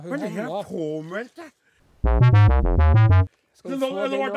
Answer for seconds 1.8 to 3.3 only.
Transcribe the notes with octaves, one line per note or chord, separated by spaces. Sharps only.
A#1
B2
G#2
C2
F1
D#2
A2
F#2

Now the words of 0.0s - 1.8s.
Hun Men er jeg Hanna. påmeldt, jeg?